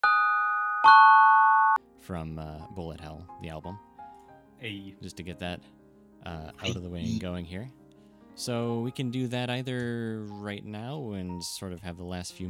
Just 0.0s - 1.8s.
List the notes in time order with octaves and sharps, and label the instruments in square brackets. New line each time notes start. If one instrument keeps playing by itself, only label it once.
[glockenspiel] G#5 D#6 F#6
A5 C#6 F#6